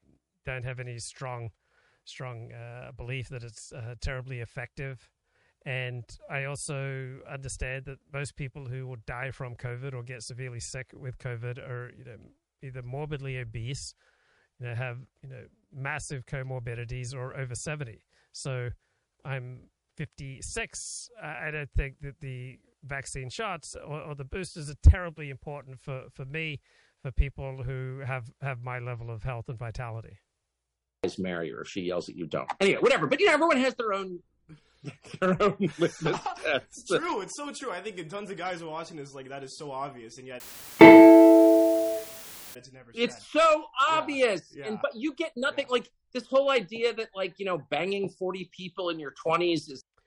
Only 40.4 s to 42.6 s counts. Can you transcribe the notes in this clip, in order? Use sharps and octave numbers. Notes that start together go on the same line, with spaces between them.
E4 A4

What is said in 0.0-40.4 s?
don't have any strong strong uh, belief that it's uh, terribly effective. And I also understand that most people who will die from COVID or get severely sick with COVID are you know either morbidly obese, you know have you know massive comorbidities or over 70. So I'm 56, I don't think that the vaccine shots or, or, the boosters are terribly important for, for me, for people who have, have my level of health and vitality. Marry her if she yells at you, don't. Anyway, whatever. But you know, everyone has their own their own litmus test. true, it's so true. I think tons of guys are watching this like that is so obvious, and yet